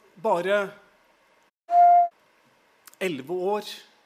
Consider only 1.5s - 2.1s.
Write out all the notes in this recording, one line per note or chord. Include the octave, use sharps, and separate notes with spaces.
F5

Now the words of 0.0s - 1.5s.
bare